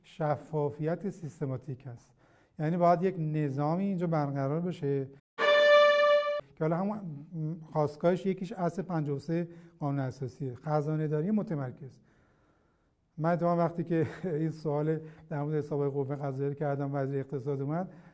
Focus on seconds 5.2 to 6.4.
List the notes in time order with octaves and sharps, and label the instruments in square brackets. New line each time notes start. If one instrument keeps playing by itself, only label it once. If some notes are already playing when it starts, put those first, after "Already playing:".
[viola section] D5